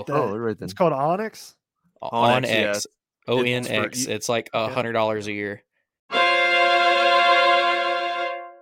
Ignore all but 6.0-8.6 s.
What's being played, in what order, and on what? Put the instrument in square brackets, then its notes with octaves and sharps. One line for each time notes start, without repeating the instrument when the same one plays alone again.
[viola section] F4 C5 C#5 F5